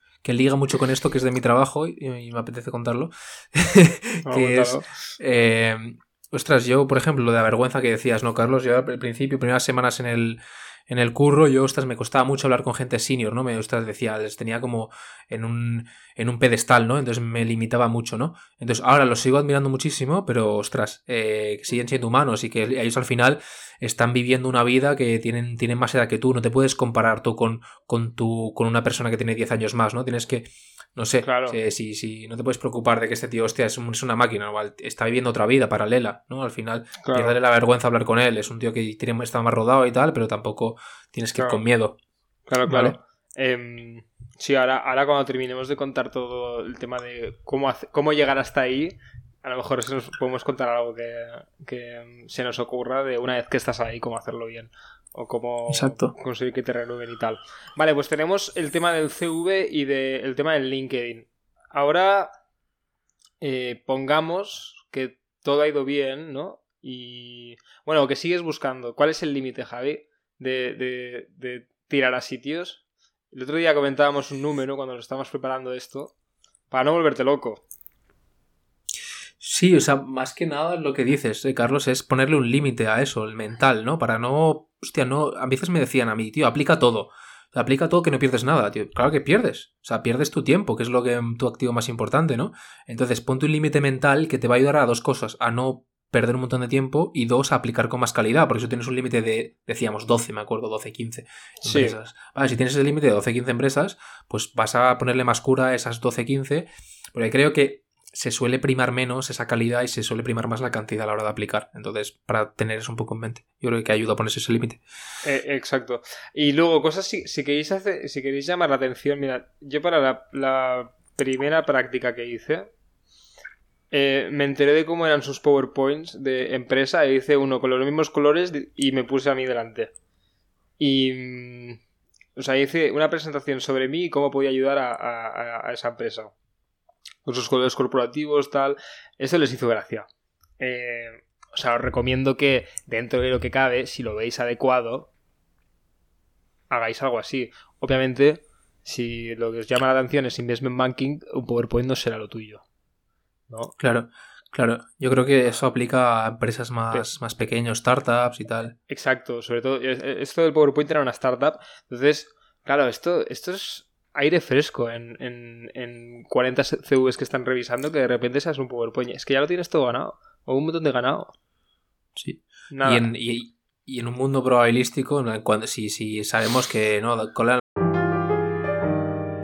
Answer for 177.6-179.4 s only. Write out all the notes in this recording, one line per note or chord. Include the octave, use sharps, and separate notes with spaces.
G2 E3 G4
F4
G4
G#4
D5
G2 D#3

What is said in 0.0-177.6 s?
que liga mucho con esto, que es de mi trabajo, y, me apetece contarlo. que es. Eh, ostras, yo, por ejemplo, lo de la vergüenza que decías, ¿no, Carlos? Yo al principio, primeras semanas en el, en el curro, yo, ostras, me costaba mucho hablar con gente senior, ¿no? Me, ostras, decía, les tenía como en un, en un pedestal, ¿no? Entonces me limitaba mucho, ¿no? Entonces ahora los sigo admirando muchísimo, pero, ostras, eh, siguen siendo humanos y que ellos al final están viviendo una vida que tienen, tienen más edad que tú, no te puedes comparar tú con, con, tu, con una persona que tiene 10 años más, ¿no? Tienes que, no sé, Claro. si, si no te puedes preocupar de que este tío, hostia, es, un- es una máquina, igual está viviendo otra vida paralela, ¿no? Al final, Claro. piérdale la vergüenza hablar con él, es un tío que tiene, está más rodado y tal, pero tampoco tienes que ir con miedo. Claro, Vale. claro. Em, sí, ahora, ahora cuando terminemos de contar todo el tema de cómo, hace- cómo llegar hasta ahí, a lo mejor nos podemos contar algo que, que se nos ocurra de una vez que estás ahí, cómo hacerlo bien. O cómo Exacto. conseguir que te renueven y tal. Vale, pues tenemos el tema del CV y de- el tema del LinkedIn. Ahora eh, pongamos que todo ha ido bien, ¿no? Y bueno, que sigues buscando. ¿Cuál es el límite, Javi, de, de- de tirar a sitios? El otro día comentábamos un número cuando lo estábamos preparando esto, para no volverte loco. Sí, o sea, más que nada lo que dices, eh, Carlos, es ponerle un límite a eso, el mental, ¿no? Para no. Hostia, no. A veces me decían a mí, tío, aplica todo. Aplica todo que no pierdes nada, tío. Claro que pierdes. O sea, pierdes tu tiempo, que es lo que tu activo más importante, ¿no? Entonces, ponte un límite mental que te va a ayudar a dos cosas: a no perder un montón de tiempo y dos, a aplicar con más calidad. Porque si tienes un límite de, decíamos, 12, me acuerdo, 12, 15 Sí. empresas. Vale, si tienes ese límite de 12, 15 empresas, pues vas a ponerle más cura a esas 12, 15, porque creo que se suele primar menos esa calidad y se suele primar más la cantidad a la hora de aplicar. Entonces, para tener eso un poco en mente, yo creo que ayuda a ponerse ese límite. Eh, exacto. Y luego, cosas si, si queréis hacer, si queréis llamar la atención, mira, yo para la, primera práctica que hice, eh, me enteré de cómo eran sus PowerPoints de empresa e hice uno con los mismos colores y me puse a mí delante. Y. mm, O sea, hice una presentación sobre mí y cómo podía ayudar a- a esa empresa. Sus colores corporativos, tal. Eso les hizo gracia. Eh, o sea, os recomiendo que dentro de lo que cabe, si lo veis adecuado, hagáis algo así. Obviamente, si lo que os llama la atención es investment banking, un PowerPoint no será lo tuyo. ¿No? Claro, claro. Yo creo que eso aplica a empresas más, más pequeños, startups y tal. Exacto, sobre todo, eh, esto del PowerPoint era una startup, entonces, claro, esto, esto es aire fresco en, en, en 40 CVs que están revisando que de repente seas un PowerPoint. Es que ya lo tienes todo ganado, o un montón de ganado. Sí. Nada. Y en, y, y en un mundo probabilístico, cuando, si, si sabemos que no colan